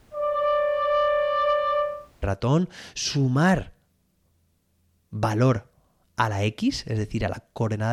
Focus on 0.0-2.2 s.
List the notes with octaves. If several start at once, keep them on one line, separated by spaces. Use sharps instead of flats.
C#5 D5